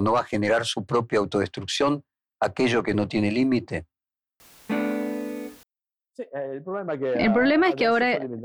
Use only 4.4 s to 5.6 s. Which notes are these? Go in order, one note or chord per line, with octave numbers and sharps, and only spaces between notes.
A3 B3 D4